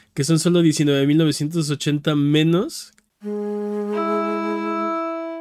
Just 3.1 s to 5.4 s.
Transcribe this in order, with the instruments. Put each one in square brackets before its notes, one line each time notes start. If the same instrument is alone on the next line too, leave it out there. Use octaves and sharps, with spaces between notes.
[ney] G#3
[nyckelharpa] E4 E5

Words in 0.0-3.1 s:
que son solo 19.980 menos